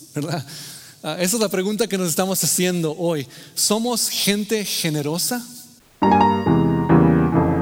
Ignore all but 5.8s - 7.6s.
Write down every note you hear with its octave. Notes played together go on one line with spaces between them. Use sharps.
G2 G3 A#3 A#5
G#5
A#5
E2 C3 E3 G#3
E2 C#3 E3 G3 A#3
F1 F2 C#3 E3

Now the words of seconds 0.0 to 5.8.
¿Verdad? Ah, esa es la pregunta que nos estamos haciendo hoy. ¿Somos gente generosa